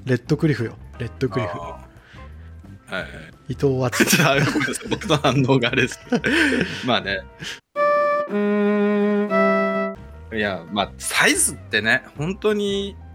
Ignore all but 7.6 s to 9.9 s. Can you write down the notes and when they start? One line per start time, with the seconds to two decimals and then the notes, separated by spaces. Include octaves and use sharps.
7.77 D5
8.30 G#3
9.31 G3 E5